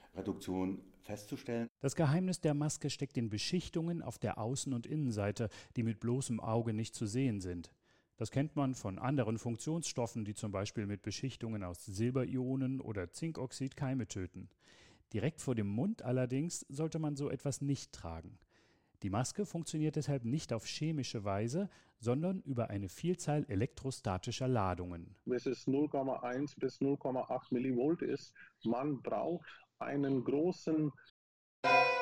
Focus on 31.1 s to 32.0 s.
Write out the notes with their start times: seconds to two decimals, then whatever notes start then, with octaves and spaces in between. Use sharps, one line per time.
31.64 B4 C5 F5 F#5